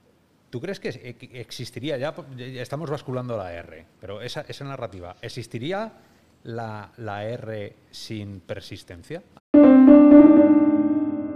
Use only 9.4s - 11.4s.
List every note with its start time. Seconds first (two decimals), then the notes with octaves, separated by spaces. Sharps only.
9.54 D4
9.63 C4
9.87 D4
10.11 D4
10.19 D#4
10.26 D4
10.36 D4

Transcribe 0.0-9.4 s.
¿Tú crees que existiría, ya estamos basculando la R, pero esa, esa narrativa, ¿existiría la, R sin persistencia?